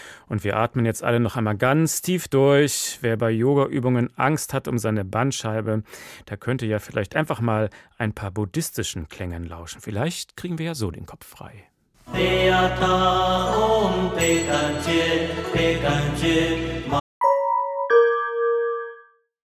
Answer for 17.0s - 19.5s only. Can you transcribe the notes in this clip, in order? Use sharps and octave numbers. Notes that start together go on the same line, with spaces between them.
C#5 A#5 B5
A#4 D6 G6 G#6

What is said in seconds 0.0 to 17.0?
Und wir atmen jetzt alle noch einmal ganz tief durch. Wer bei Yoga-Übungen Angst hat um seine Bandscheibe, der könnte ja vielleicht einfach mal ein paar buddhistischen Klängen lauschen. Vielleicht kriegen wir ja so den Kopf frei.